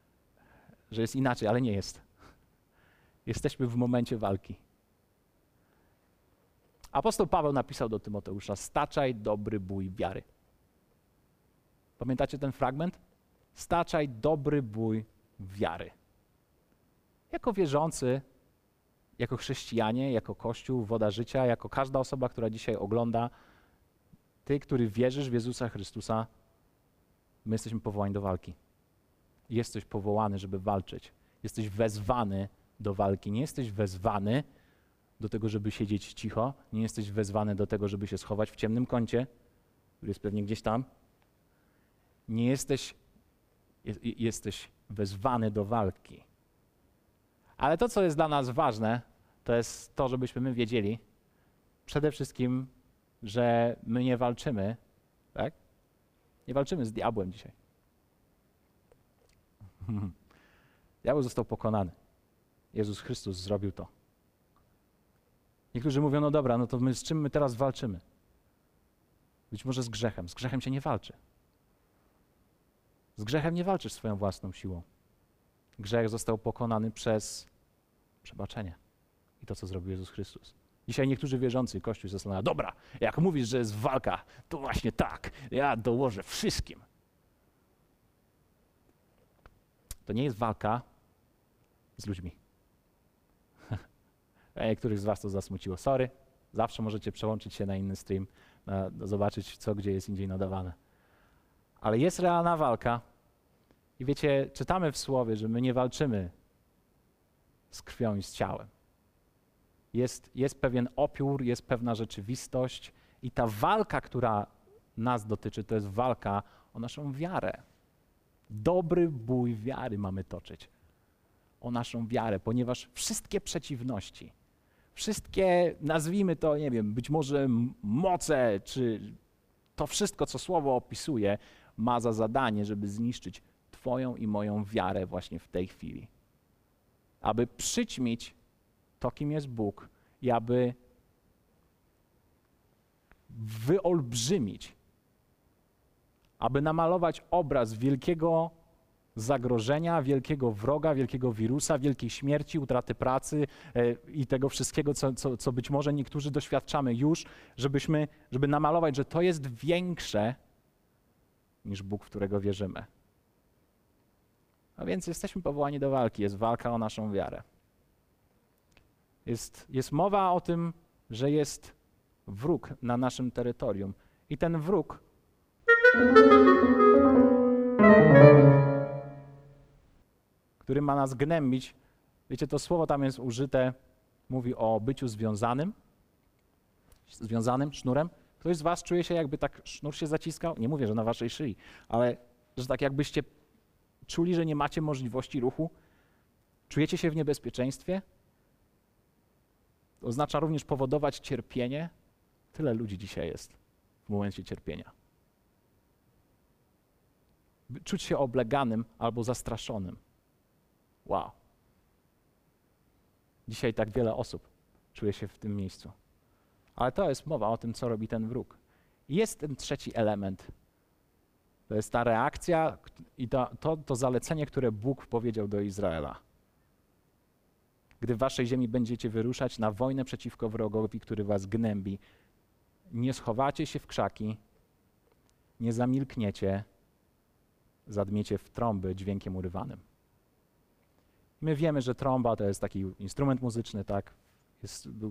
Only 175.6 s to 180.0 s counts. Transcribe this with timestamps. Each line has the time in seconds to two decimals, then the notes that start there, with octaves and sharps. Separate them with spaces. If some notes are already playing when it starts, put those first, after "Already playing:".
175.68 A#4
175.84 B4
175.94 A#3
175.99 B3
176.10 C4
176.15 A4
176.21 C#4
176.30 C4 G#4
176.46 F#4
176.55 C4
176.63 B3
176.78 G#4
176.94 C#4
177.05 C4
177.15 B3
177.79 G#3 E5
177.89 A3 D#5
177.99 D#3
178.10 C#3 C#5
178.20 D3 D5
178.36 C#3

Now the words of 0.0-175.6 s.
że jest inaczej, ale nie jest. Jesteśmy w momencie walki. Apostoł Paweł napisał do Tymoteusza: Staczaj dobry bój wiary. Pamiętacie ten fragment? Staczaj dobry bój wiary. Jako wierzący, jako chrześcijanie, jako Kościół, woda życia, jako każda osoba, która dzisiaj ogląda, ty, który wierzysz w Jezusa Chrystusa, my jesteśmy powołani do walki. Jesteś powołany, żeby walczyć. Jesteś wezwany do walki. Nie jesteś wezwany do tego, żeby siedzieć cicho. Nie jesteś wezwany do tego, żeby się schować w ciemnym kącie, który jest pewnie gdzieś tam. Nie jesteś, jesteś wezwany do walki. Ale to, co jest dla nas ważne, to jest to, żebyśmy my wiedzieli przede wszystkim, że my nie walczymy, tak? Nie walczymy z diabłem dzisiaj. Diabeł został pokonany. Jezus Chrystus zrobił to. Niektórzy mówią, no dobra, no to my z czym my teraz walczymy? Być może z grzechem. Z grzechem się nie walczy. Z grzechem nie walczysz swoją własną siłą. Grzech został pokonany przez przebaczenie i to, co zrobił Jezus Chrystus. Dzisiaj niektórzy wierzący, Kościół zastanawia, dobra, jak mówisz, że jest walka, to właśnie tak, ja dołożę wszystkim. To nie jest walka z ludźmi. Niektórych z was to zasmuciło. Sorry, zawsze możecie przełączyć się na inny stream, zobaczyć, co gdzie jest indziej nadawane. Ale jest realna walka. I wiecie, czytamy w słowie, że my nie walczymy z krwią i z ciałem. Jest, jest pewien opiór, jest pewna rzeczywistość, i ta walka, która nas dotyczy, to jest walka o naszą wiarę. Dobry bój wiary mamy toczyć. O naszą wiarę, ponieważ wszystkie przeciwności, wszystkie, nazwijmy to, nie wiem, być może moce, czy to wszystko, co słowo opisuje, ma za zadanie, żeby zniszczyć Twoją i moją wiarę właśnie w tej chwili. Aby przyćmić to, kim jest Bóg i aby wyolbrzymić, aby namalować obraz wielkiego zagrożenia, wielkiego wroga, wielkiego wirusa, wielkiej śmierci, utraty pracy e, i tego wszystkiego, co, co, co być może niektórzy doświadczamy już, żebyśmy, żeby namalować, że to jest większe niż Bóg, w którego wierzymy. A więc jesteśmy powołani do walki, jest walka o naszą wiarę. Jest, jest mowa o tym, że jest wróg na naszym terytorium. I ten wróg,